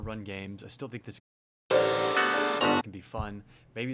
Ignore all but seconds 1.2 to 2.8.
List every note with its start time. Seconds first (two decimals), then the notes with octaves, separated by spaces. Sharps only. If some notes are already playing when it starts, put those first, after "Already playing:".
1.71 A1 D3 G4 A#4 C5 D5 F#5
2.16 A3 B3 F#4
2.34 D4 G#4
2.61 G1 G#2 B3 D4 F#4 A5 A#5 B6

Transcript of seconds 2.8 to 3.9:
can be fun. Maybe